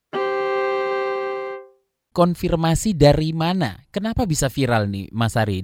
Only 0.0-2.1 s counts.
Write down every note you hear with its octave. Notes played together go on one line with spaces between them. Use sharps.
G4 C5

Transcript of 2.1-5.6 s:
Konfirmasi dari mana? Kenapa bisa viral nih Mas Ari?